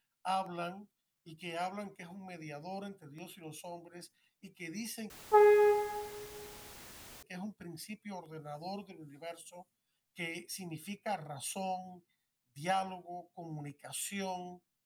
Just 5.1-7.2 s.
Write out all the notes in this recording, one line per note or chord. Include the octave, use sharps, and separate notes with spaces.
G#4